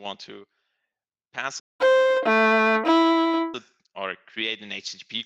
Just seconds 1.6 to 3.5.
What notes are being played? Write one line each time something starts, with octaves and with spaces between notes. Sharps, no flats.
C5
A3
E4